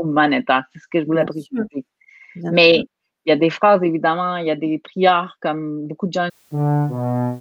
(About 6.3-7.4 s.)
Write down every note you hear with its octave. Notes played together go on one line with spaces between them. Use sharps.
D3
B2